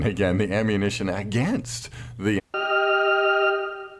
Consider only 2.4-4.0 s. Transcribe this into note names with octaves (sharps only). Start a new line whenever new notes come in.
G4 D#5 F6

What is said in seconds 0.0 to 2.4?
again the ammunition against the